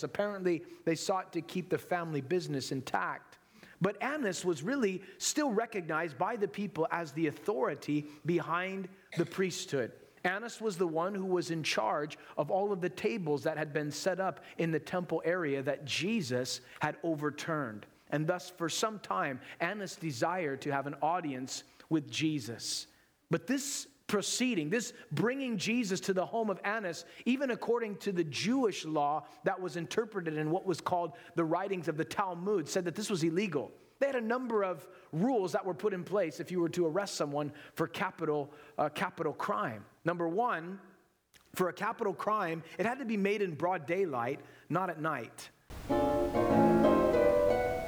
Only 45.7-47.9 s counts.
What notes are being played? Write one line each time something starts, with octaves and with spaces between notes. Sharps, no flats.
C#4 D4 F4 A4
D#4 F4 C#5 F5
E3 F3 A3 C#4
D#4 G4 C5 D#5 E5
B4 D5
E5 F#5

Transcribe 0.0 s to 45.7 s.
Apparently, they sought to keep the family business intact. But Annas was really still recognized by the people as the authority behind the priesthood. Annas was the one who was in charge of all of the tables that had been set up in the temple area that Jesus had overturned. And thus, for some time, Annas desired to have an audience with Jesus. But this proceeding, this bringing Jesus to the home of Annas, even according to the Jewish law that was interpreted in what was called the writings of the Talmud, said that this was illegal. They had a number of rules that were put in place if you were to arrest someone for capital, uh, capital crime. Number one, for a capital crime, it had to be made in broad daylight, not at night.